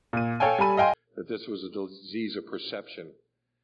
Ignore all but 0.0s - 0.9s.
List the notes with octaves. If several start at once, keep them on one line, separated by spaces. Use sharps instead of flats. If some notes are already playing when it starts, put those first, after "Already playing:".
A#2 D#7
A4 C#5 F5 G5 G#5
G3 A4 G#5 B5 D#7
D#5 F5 G5 G#5 C6